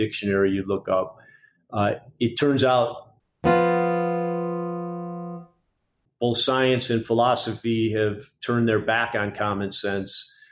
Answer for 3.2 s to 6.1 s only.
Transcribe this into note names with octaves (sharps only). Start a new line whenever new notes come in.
F3 B3 F4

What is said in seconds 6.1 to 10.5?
both science and philosophy have turned their back on common sense.